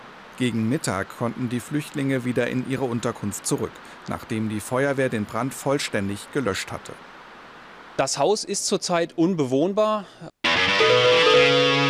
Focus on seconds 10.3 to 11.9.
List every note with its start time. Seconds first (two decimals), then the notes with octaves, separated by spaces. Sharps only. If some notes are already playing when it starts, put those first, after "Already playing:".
10.45 E2
10.56 F#2
10.68 G2
10.78 B2 A4
10.90 B4
11.04 B4
11.11 E3
11.22 D3 A4
11.33 C#3 B4